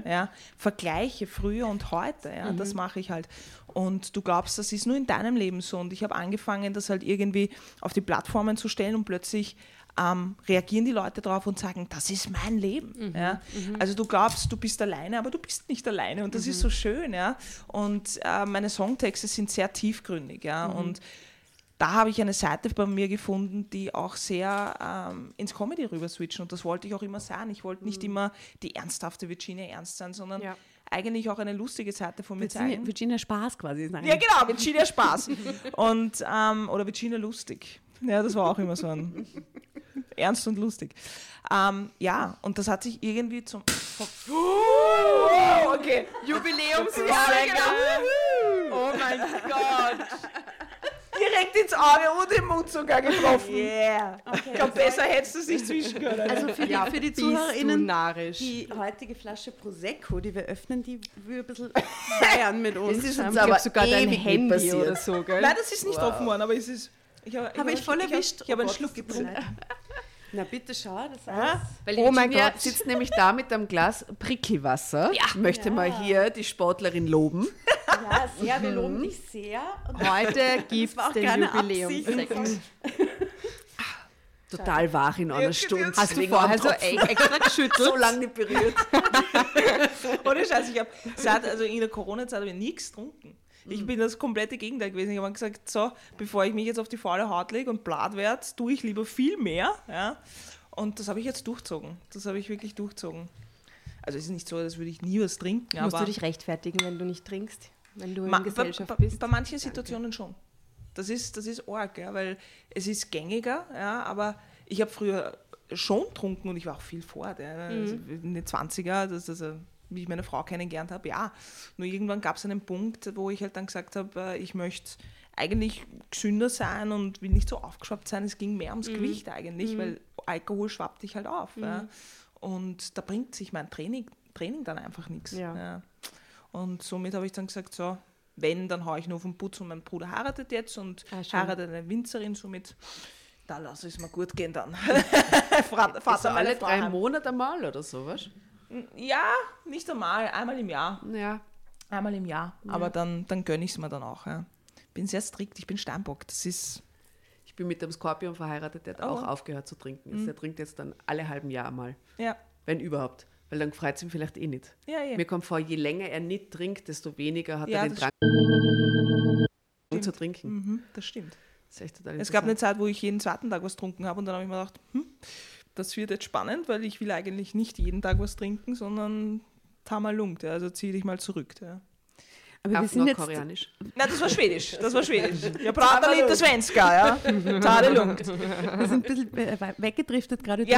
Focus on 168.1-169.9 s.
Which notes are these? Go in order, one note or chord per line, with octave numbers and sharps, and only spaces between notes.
A#2 D#3 A3 G6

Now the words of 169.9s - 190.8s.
stimmt. zu trinken. Mhm, das stimmt. Das es gab eine Zeit, wo ich jeden zweiten Tag was getrunken habe und dann habe ich mir gedacht, hm, das wird jetzt spannend, weil ich will eigentlich nicht jeden Tag was trinken, sondern tamalungt, ja, also zieh dich mal zurück. Ja. Aber wir sind jetzt koreanisch. Nein, das war schwedisch. Das war schwedisch. Ja, pratar lite svenska, ja. Ta lugnt. Wir sind ein bisschen äh, weggedriftet, gerade ja.